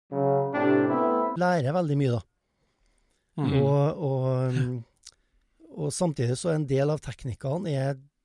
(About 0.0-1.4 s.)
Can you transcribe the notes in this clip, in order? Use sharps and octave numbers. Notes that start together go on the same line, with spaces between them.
C#3 F#3
A2 C3 D4 G4
A3 B3 C4 E4